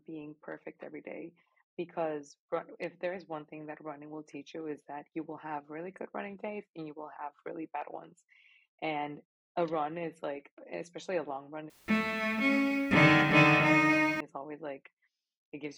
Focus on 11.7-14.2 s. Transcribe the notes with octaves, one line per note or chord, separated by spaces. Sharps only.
A3
C#4
D3 D#3
D3 D#3
D#4